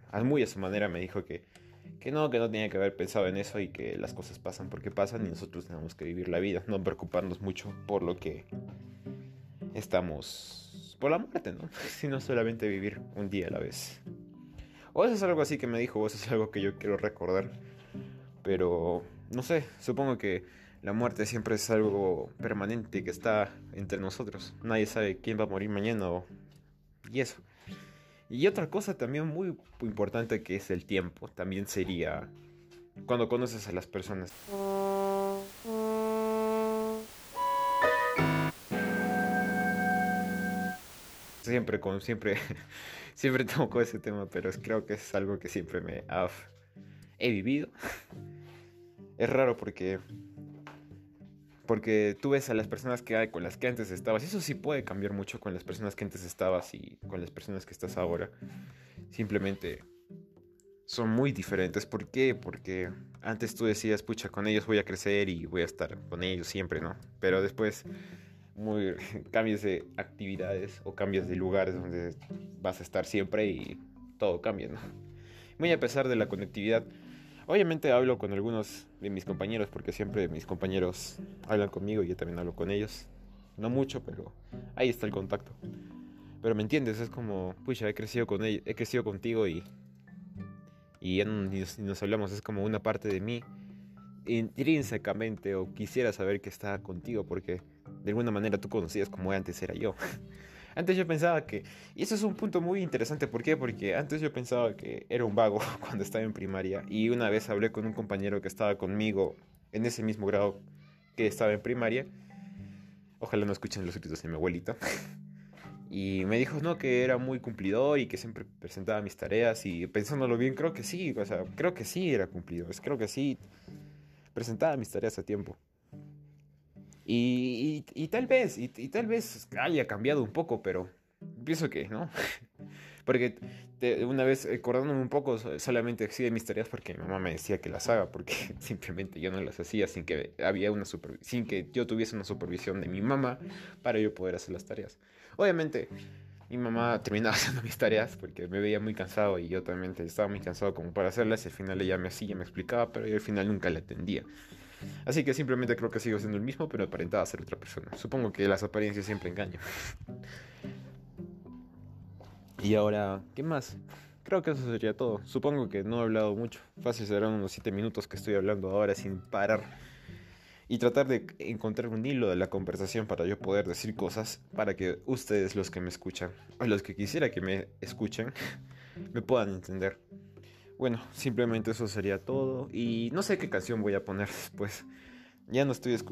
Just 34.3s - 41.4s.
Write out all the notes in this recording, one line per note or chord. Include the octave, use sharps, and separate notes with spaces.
G3
A3
C#5 B5
B4 D#5 A6
G#1 E4 C#7
F#2 G#3 B3 F#5 G6